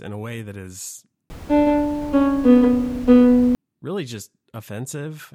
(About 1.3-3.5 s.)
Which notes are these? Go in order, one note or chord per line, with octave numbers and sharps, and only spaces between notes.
D4
C#4
B3
B3